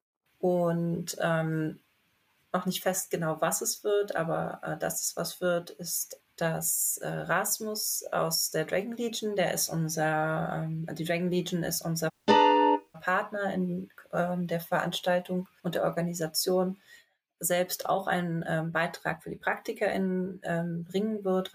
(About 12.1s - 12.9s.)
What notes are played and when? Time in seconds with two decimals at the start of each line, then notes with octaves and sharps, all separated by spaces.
12.28 D4 G#4 B4 D5 A5 A#5